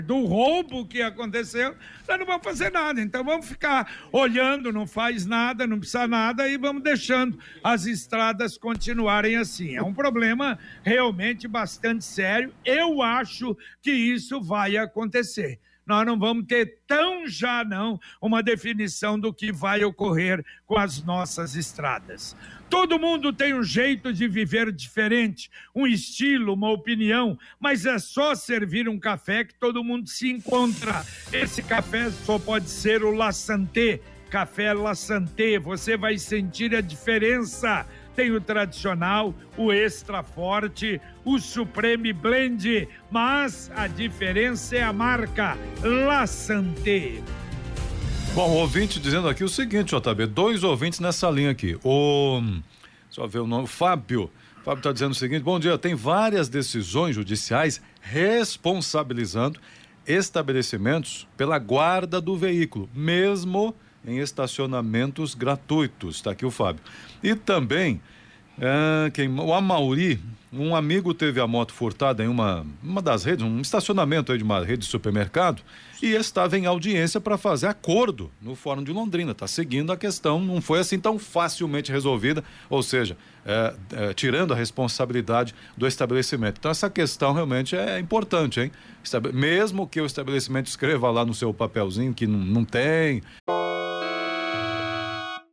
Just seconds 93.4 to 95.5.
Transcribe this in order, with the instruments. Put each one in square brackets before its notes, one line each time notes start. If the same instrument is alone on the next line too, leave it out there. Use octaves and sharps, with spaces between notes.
[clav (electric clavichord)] F3 [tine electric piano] A4 D#5 C6 [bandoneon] F#5 C#6 D#6
[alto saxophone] E4
[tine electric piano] F#2 A2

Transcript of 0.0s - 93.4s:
do roubo que aconteceu, nós não vamos fazer nada. Então vamos ficar olhando, não faz nada, não precisa nada e vamos deixando as estradas continuarem assim. É um problema realmente bastante sério. Eu acho que isso vai acontecer nós não vamos ter tão já não uma definição do que vai ocorrer com as nossas estradas. Todo mundo tem um jeito de viver diferente, um estilo, uma opinião, mas é só servir um café que todo mundo se encontra. Esse café só pode ser o La Santé, café La Santé. Você vai sentir a diferença tem o tradicional, o extra forte, o Supreme Blend, mas a diferença é a marca La Santé. Bom, ouvinte dizendo aqui o seguinte, JB, dois ouvintes nessa linha aqui. O só ver o nome, Fábio. Fábio está dizendo o seguinte: bom dia, tem várias decisões judiciais responsabilizando estabelecimentos pela guarda do veículo, mesmo em estacionamentos gratuitos. Está aqui o Fábio. E também é, quem, o Amauri, um amigo teve a moto furtada em uma, uma das redes, um estacionamento de uma rede de supermercado, e estava em audiência para fazer acordo no Fórum de Londrina. Está seguindo a questão, não foi assim tão facilmente resolvida, ou seja, é, é, tirando a responsabilidade do estabelecimento. Então, essa questão realmente é importante, hein? Mesmo que o estabelecimento escreva lá no seu papelzinho que não, não tem